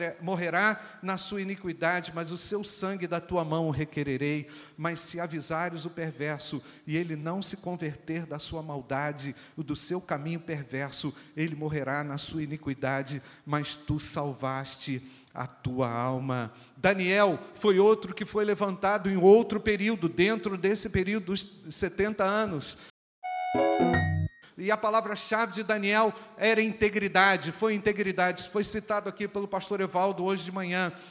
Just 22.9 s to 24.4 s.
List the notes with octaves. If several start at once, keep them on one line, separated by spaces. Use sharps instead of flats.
F#5
E4 G#4 C#5
F3 B3
F#2 D#3 A#6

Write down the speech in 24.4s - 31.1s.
E a palavra-chave de Daniel era integridade, foi integridade. Foi citado aqui pelo pastor Evaldo hoje de manhã.